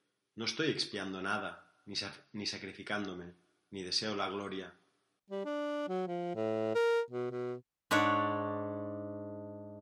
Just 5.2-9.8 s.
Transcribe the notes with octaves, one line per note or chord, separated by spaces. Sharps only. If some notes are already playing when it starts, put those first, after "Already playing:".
G3
D4
F#3
F3
A2
A#4
B2
B2
G#2 D4 C#5 D5 F#5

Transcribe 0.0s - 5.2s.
No estoy expiando nada, ni, ni sacrificándome, ni deseo la gloria,